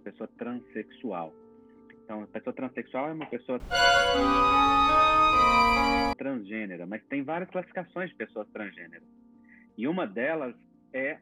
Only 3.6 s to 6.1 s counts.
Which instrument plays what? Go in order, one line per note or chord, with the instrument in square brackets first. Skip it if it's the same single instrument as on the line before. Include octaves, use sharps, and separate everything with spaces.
[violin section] B4 C#5 F#6 [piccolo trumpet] F5
[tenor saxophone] B3 [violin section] C#4 G4 [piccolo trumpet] D#6
[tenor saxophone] C#4 [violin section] A4
[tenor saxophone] D#4
[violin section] A#3 B5 D7 [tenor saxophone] C4
[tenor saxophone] C#4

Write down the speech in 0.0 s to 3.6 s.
pessoa transexual. Então, a pessoa transexual é uma pessoa